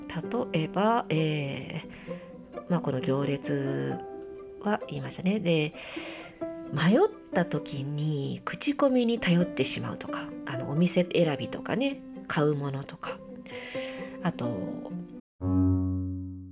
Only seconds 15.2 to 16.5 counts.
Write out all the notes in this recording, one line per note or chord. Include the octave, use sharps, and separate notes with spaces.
F#2